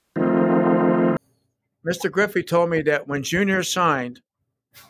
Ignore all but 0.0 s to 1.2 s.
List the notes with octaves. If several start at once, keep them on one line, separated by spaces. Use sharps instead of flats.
D#3 F3 A3 C4 D#4 F4